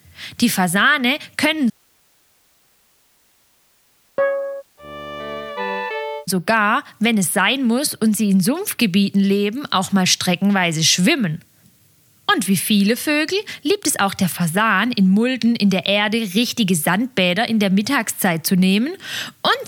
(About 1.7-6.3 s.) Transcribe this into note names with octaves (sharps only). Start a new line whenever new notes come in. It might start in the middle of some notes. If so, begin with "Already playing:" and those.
C#5
D2 D5
A3
G3 B4 A5
A4 D5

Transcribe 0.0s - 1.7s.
Die Fasane können